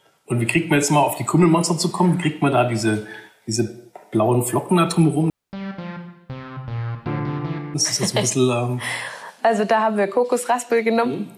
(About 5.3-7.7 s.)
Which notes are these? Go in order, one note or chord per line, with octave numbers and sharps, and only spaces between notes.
G3
F3
C3
A#2
A2 D3 F3
C3
E3